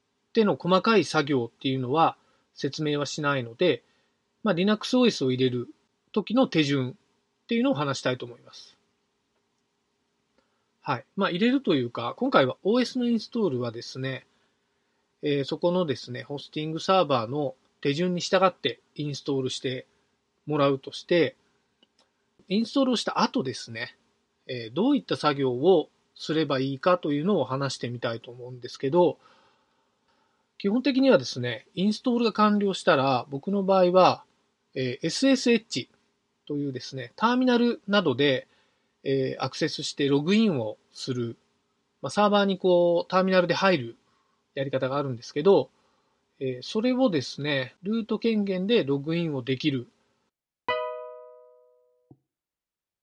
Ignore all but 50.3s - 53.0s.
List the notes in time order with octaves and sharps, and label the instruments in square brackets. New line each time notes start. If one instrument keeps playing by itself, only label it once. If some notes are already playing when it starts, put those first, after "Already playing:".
[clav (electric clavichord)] B4 D#5 [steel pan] B5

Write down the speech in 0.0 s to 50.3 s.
ての細かい作業っていうのは説明はしないので、まあ、LinuxOS を入れる 時の手順っていうのを話したいと思います。はい。まあ、入れるというか、今回は OS のインストールはですね、えーそこのですね、ホスティングサーバーの手順に従ってインストールしてもらうとして、インストールをした後ですね、えーどういった作業をすればいいかというのを話してみたいと思うんですけど、基本的にはですね、インストールが完了したら、僕の場合は、えー SSH というですね、ターミナルなどで、えーアクセスしてログインをする、まあ、サーバーにこう、ターミナルで入るやり方があるんですけど、えーそれをですね、ルート権限でログインをできる